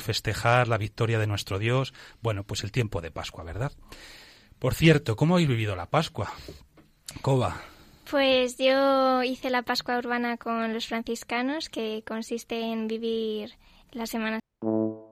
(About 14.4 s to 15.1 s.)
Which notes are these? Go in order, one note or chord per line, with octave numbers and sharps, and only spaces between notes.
A2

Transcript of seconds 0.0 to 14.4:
festejar la victoria de nuestro Dios. Bueno, pues el tiempo de Pascua, ¿verdad? Por cierto, ¿cómo habéis vivido la Pascua? Coba. Pues yo hice la Pascua Urbana con los franciscanos, que consiste en vivir la Semana